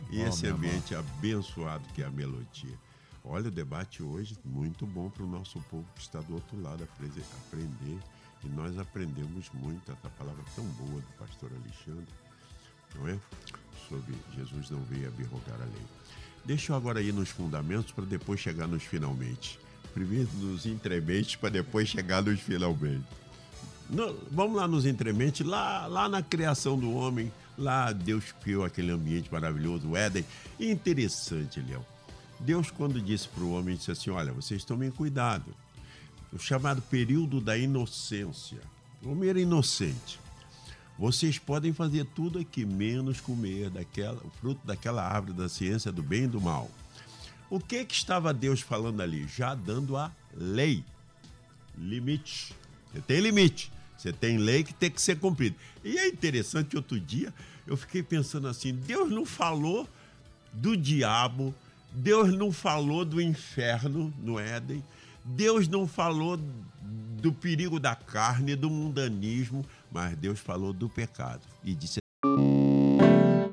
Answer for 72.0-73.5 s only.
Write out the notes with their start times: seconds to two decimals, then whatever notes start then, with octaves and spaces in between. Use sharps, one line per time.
72.23 C#3 D6
72.37 C#2 C#3
72.99 C#3 F3 G3 A3 B3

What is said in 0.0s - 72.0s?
e Bom, esse ambiente abençoado que é a melodia. Olha, o debate hoje muito bom para o nosso povo que está do outro lado apre- aprender. E nós aprendemos muito essa palavra tão boa do pastor Alexandre, não é? Sobre Jesus não veio abrogar a lei. Deixa eu agora ir nos fundamentos para depois chegar nos finalmente. Primeiro nos entrementes para depois chegar nos finalmente. No- vamos lá nos entrementes, lá, lá na criação do homem, lá Deus criou aquele ambiente maravilhoso, o Éden. Interessante, Léo. Deus, quando disse para o homem, disse assim: Olha, vocês tomem cuidado. O chamado período da inocência. O homem era inocente. Vocês podem fazer tudo aqui, menos comer daquela, o fruto daquela árvore da ciência do bem e do mal. O que, que estava Deus falando ali? Já dando a lei limite. Você tem limite. Você tem lei que tem que ser cumprida. E é interessante, outro dia eu fiquei pensando assim: Deus não falou do diabo, Deus não falou do inferno no Éden, Deus não falou do perigo da carne, do mundanismo, mas Deus falou do pecado e disse